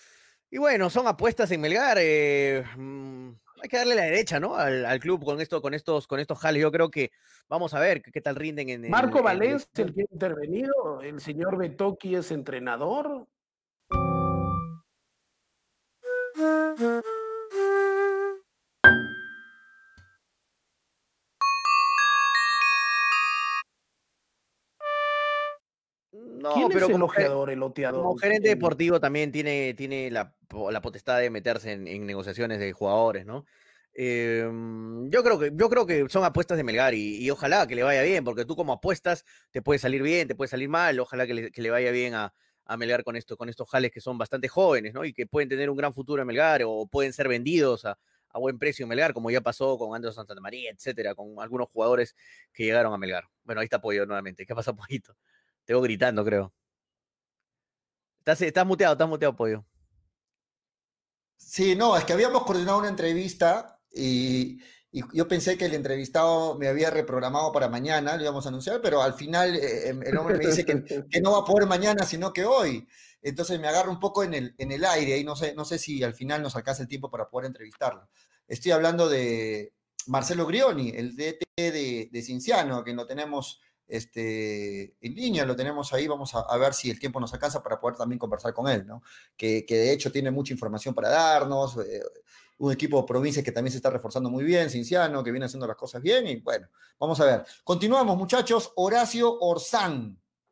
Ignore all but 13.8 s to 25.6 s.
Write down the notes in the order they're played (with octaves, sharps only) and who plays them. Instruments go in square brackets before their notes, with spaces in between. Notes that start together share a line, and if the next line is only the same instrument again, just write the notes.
[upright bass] C2 F#2 [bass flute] E3 [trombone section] F#3 C4 [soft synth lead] D6
[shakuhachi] B4
D#4
A#3
A4
G4
[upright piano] G6
[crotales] C#6
D6
G#6
A#6
D#7
D#6
[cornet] D5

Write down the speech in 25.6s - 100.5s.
No, ¿Quién pero es el ojeador, oteador? como gerente deportivo también tiene, tiene la, la potestad de meterse en, en negociaciones de jugadores, ¿no? Eh, yo creo que yo creo que son apuestas de Melgar y, y ojalá que le vaya bien, porque tú como apuestas te puede salir bien, te puede salir mal, ojalá que le, que le vaya bien a, a Melgar con esto, con estos jales que son bastante jóvenes, ¿no? Y que pueden tener un gran futuro en Melgar o pueden ser vendidos a, buen precio en Melgar, como ya pasó con Anderson Santa María, etcétera, con algunos jugadores que llegaron a Melgar. Bueno, ahí está Pollo nuevamente. ¿Qué pasa, Pollito? Te voy gritando, creo. Estás, estás muteado, estás muteado, Pollo. Sí, no, es que habíamos coordinado una entrevista y, y yo pensé que el entrevistado me había reprogramado para mañana, lo íbamos a anunciar, pero al final eh, el hombre me dice que, que no va a poder mañana, sino que hoy. Entonces me agarro un poco en el, en el aire y no sé, no sé si al final nos alcanza el tiempo para poder entrevistarlo. Estoy hablando de Marcelo Grioni, el DT de, de Cinciano, que lo tenemos este, en línea, lo tenemos ahí, vamos a, a ver si el tiempo nos alcanza para poder también conversar con él, ¿no? Que, que de hecho tiene mucha información para darnos, eh, un equipo de provincias que también se está reforzando muy bien, Cinciano, que viene haciendo las cosas bien, y bueno, vamos a ver. Continuamos, muchachos, Horacio Orzán.